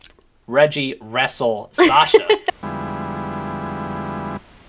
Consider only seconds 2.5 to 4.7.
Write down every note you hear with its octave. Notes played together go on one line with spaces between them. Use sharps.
F2 D3 G3 G#3 B3 E4